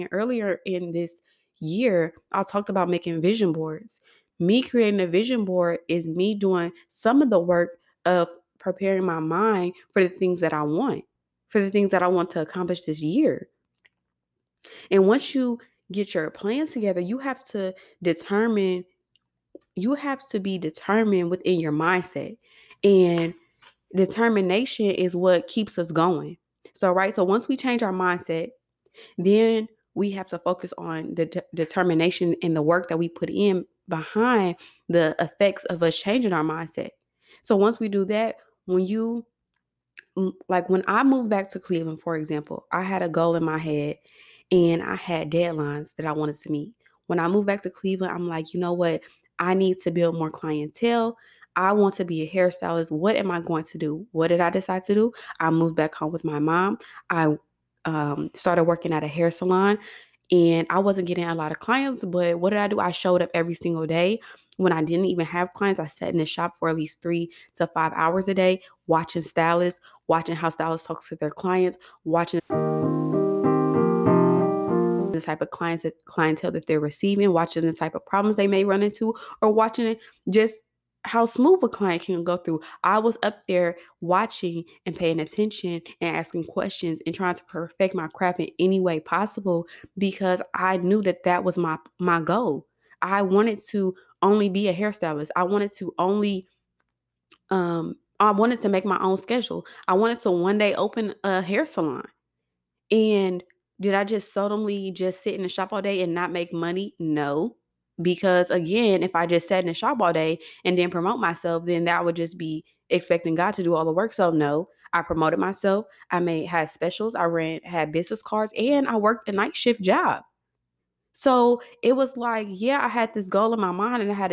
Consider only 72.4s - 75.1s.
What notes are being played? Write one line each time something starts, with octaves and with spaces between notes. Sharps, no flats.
D#3 A#3 D#4 G4
D#3 C4 F4
G3 D#4 G4
D#3 C4 G4
F3 A#3 G4
C3 F3 D#4 G4
G3 D#4 G4
F3 A#3 F4
G3